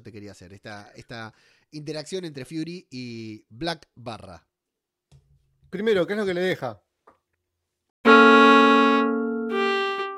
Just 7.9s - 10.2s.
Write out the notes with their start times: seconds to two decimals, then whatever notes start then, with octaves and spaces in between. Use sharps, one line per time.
8.06 A#3 C#4 A4 F6
9.52 G4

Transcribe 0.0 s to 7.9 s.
te quería hacer. Esta, esta interacción entre Fury y Black Barra. Primero, ¿qué es lo que le deja?